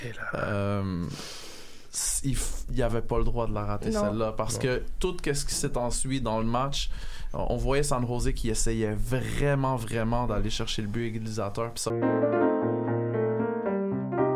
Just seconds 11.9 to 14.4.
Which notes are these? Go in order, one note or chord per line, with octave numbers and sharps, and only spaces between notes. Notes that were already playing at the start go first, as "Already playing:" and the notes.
Already playing: A#2
C4 D#4
A3
D4
A3 F4
C4 D#4
A#2
A#2
A3
A#3
G3
C3
F4
C3 D#4 G4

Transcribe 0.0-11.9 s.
Euh, il il avait pas le droit de la rater celle-là parce Non. que tout ce qui s'est ensuite dans le match on voyait San Jose qui essayait vraiment vraiment d'aller chercher le but égalisateur puis ça